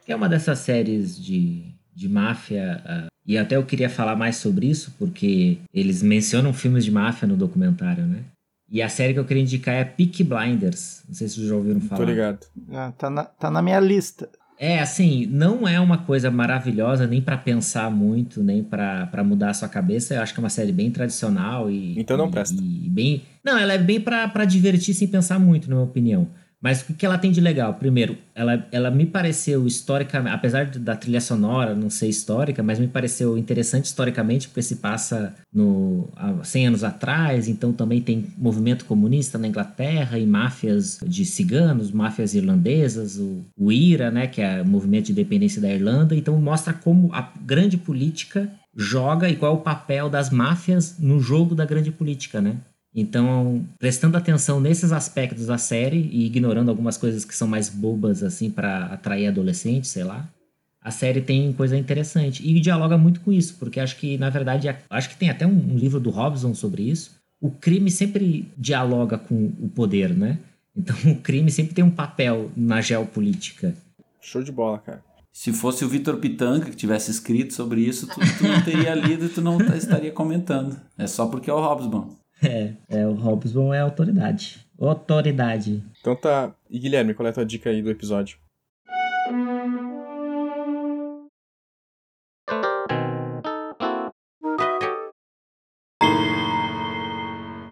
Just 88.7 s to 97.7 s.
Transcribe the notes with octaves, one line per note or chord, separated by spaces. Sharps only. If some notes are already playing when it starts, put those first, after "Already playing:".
F#5
B3
D4
A3 B4 C5 D5
G4 A#4 C5 D5
B2 D#3 C4 G#5
D#4 A4
A#3 C4 E4 F#4 A4
D#4 A#4
D#4 F#4 B4 D#5 E5 D#6
G4 A4 C#5 D#5
F#1 A2 D#3 A#5 C7 G7